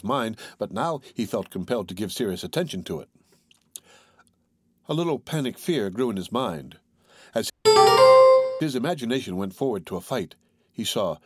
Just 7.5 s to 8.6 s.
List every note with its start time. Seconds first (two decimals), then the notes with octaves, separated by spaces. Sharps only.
7.66 A4
7.76 G4
7.87 A#4
7.98 C5